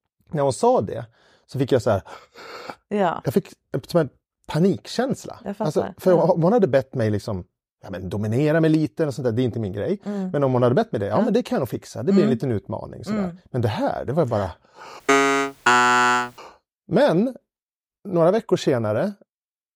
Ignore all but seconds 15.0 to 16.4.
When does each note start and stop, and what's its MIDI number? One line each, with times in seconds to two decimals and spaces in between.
15.09 15.45 49
15.67 16.23 47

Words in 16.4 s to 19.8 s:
Men några veckor senare